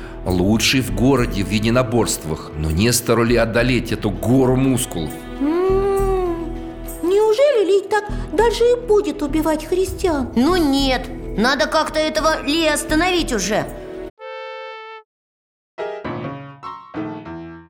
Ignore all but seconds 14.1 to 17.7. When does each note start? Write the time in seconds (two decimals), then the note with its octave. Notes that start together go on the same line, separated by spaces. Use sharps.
14.20 A4 C5
15.78 G4 G#4 A#4 D#5 E5
16.04 G#1 D2 A#2 C#3 B5
16.24 C#3
16.63 A#5 C6 C#6 E6
16.94 A#1 D#3 A3
17.25 E2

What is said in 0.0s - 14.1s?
лучший в городе в единоборствах. Но Нестору ли одолеть эту гору мускулов? Лить так дальше и будет убивать христиан? ну нет Надо как-то этого Ли остановить уже